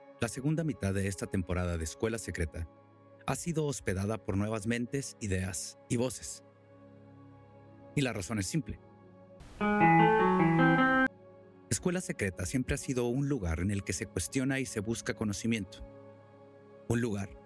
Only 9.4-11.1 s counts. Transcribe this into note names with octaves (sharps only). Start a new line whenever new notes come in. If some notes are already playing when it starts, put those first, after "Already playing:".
G#3
E3
A3
F#3
E3
C4
C4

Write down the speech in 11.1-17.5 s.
Escuela Secreta siempre ha sido un lugar en el que se cuestiona y se busca conocimiento. Un lugar